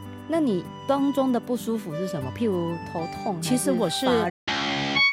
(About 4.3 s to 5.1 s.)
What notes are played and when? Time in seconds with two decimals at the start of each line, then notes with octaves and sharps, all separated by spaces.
4.49 C#2
4.96 C#6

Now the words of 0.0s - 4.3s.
那你当中的不舒服是什么？譬如头痛，其实我是